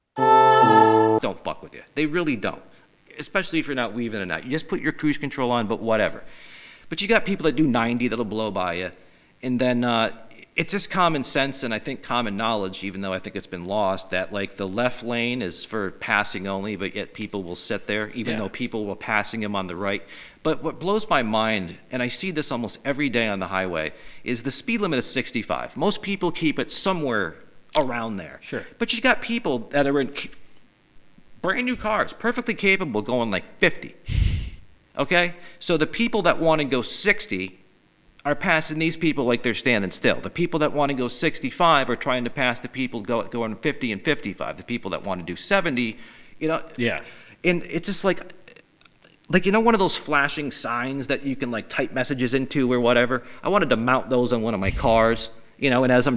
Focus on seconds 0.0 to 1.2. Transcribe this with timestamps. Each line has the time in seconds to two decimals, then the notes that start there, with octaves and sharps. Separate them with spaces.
0.18 C3 A4
0.64 A2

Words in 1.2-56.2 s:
don't fuck with you. They really don't. Especially if you're not weaving it out. You just put your cruise control on, but whatever. But you got people that do 90 that'll blow by you. And then uh, it's just common sense and I think common knowledge, even though I think it's been lost, that like the left lane is for passing only, but yet people will sit there, even Yeah. though people were passing them on the right. But what blows my mind, and I see this almost every day on the highway, is the speed limit is 65. Most people keep it somewhere around there. Sure. But you got people that are in brand new cars, perfectly capable going like 50. Okay? So the people that want to go 60 are passing these people like they're standing still. The people that want to go 65 are trying to pass the people go, going 50 and 55. The people that want to do 70, you know. Yeah. And it's just like, like you know, one of those flashing signs that you can like type messages into or whatever. I wanted to mount those on one of my cars, you know. And as I'm